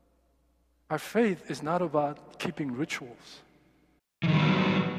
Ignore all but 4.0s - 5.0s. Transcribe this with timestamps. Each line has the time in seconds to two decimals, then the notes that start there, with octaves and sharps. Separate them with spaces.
4.23 E3
4.28 D#3
4.33 G3
4.37 B3
4.42 F#3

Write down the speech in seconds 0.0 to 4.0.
Our faith is not about keeping rituals.